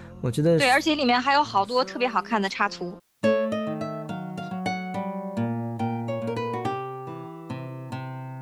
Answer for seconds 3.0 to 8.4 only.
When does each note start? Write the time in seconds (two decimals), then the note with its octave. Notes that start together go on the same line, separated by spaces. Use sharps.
3.23 A3 C#5
3.52 D#5
3.67 D#3
3.81 E5
4.09 F#3 F5
4.37 F5
4.51 F#3
4.66 F#5
4.94 G3
5.37 A#2
5.79 A#2 G5
6.08 C#5
6.22 A#2
6.27 A#4
6.36 B4
6.53 F#4
6.65 C3 G4
7.07 E3
7.50 C3
7.92 C3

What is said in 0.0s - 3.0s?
我觉得对，而且里面还有好多特别好看的插图。